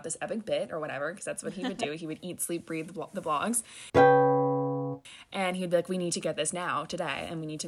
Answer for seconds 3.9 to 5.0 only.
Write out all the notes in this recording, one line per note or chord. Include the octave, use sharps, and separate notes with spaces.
C#3 B4 F5 G5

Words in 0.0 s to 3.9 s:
this epic bit or whatever, because that's what he would do. he would eat, sleep, breathe the, the vlogs,